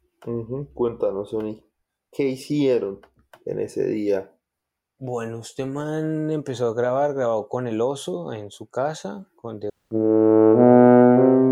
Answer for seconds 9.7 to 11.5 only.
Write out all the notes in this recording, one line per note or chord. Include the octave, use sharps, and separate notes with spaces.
A2
B2
C3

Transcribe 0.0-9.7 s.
Cuéntanos, Sony, ¿qué hicieron en ese día? Bueno, este man empezó a grabar, grabó con el oso en su casa, con The